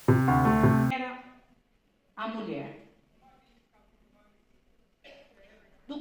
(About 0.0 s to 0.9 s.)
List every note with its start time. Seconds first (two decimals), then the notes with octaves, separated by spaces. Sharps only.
0.08 C3
0.28 D2
0.45 A3
0.63 C3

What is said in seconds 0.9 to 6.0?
era a mulher. Do